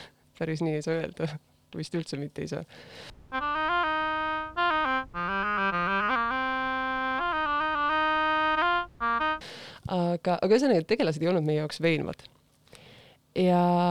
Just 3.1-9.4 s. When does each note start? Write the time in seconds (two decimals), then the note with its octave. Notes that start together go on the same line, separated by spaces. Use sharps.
3.33 C4
3.41 D4
3.55 D#4
3.69 F4
3.84 D#4
4.57 F4
4.71 D#4
4.85 C4
5.14 F3
5.29 G3
5.43 G#3
5.58 G3
5.72 F3
5.87 G3
6.01 G#3
6.09 C4
6.16 A#3
6.31 C4
7.20 F4
7.33 D#4
7.46 D4
7.61 D#4
7.75 D4
7.90 D#4
8.56 D#4
8.62 F4
9.01 A#3
9.20 D#4